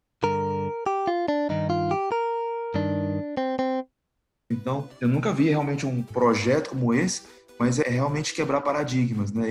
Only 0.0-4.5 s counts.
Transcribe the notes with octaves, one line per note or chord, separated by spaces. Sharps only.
G2 D3 A#4
G4
F4
D4
G2 D#3 D#4
F4
G4
A#4
G2 D#3 D4
C4
C4